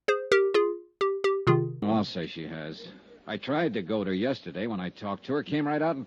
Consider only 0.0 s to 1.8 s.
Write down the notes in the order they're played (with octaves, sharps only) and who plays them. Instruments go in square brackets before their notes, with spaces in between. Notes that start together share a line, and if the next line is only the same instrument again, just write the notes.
[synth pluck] G#4 C5
G4 A#4
F4 G#4
G4
G4
C3 D#3 F4 G#4